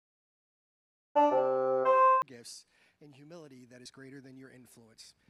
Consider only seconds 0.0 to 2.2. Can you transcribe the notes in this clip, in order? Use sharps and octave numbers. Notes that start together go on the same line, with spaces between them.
D4
C3
C5